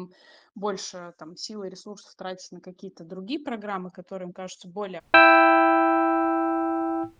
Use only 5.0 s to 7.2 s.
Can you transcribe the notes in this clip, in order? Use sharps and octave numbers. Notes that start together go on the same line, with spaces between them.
E4 G5 E6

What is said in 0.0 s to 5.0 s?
больше там силы и ресурсов тратить на какие-то другие другие программы, которые им кажутся более